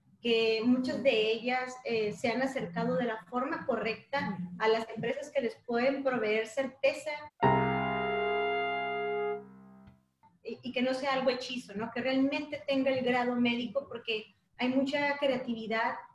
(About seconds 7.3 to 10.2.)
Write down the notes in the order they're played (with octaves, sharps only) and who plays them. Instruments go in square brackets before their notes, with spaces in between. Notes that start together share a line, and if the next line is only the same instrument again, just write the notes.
[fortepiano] C2 C3 A#5 [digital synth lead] G#4 [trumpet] F5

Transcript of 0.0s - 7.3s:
que muchas de ellas eh, se han acercado de la forma correcta a las empresas que les pueden proveer certeza